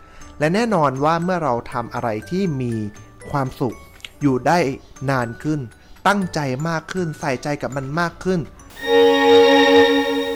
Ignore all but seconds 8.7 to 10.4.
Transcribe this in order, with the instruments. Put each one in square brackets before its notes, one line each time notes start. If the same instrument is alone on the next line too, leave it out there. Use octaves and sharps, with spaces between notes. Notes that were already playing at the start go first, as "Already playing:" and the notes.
[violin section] C#4 A#4 A#6